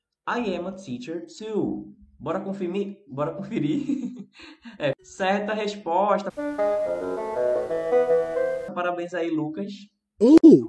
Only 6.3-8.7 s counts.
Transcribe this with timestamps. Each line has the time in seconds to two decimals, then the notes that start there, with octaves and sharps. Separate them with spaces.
6.38 D4
6.58 G#3
6.85 F2
7.00 F#2
7.17 A3
7.36 B2
7.55 A2
7.70 E3
7.92 B3
8.10 E3
8.36 C5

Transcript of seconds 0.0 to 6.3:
I am a teacher too. Bora conferir? Bora conferir. é, certa resposta.